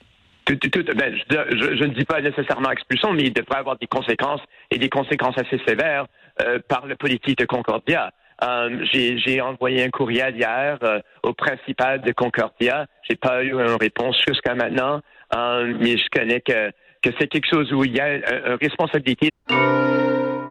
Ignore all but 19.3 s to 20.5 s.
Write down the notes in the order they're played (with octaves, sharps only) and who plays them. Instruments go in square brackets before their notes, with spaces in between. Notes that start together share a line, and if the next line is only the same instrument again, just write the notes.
[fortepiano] C3 B4 D6 [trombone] C4 [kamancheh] D4 A#4 [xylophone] C#7 F7